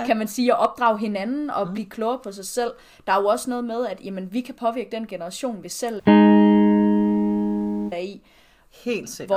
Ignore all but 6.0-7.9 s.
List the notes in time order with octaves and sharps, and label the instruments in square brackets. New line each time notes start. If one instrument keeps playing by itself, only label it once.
[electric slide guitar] G#3 D#4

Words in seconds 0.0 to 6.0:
kan man sige, og opdrage hinanden og mm. blive klogere på sig selv. Der er jo også noget med, at jamen, vi kan påvirke den generation, vi selv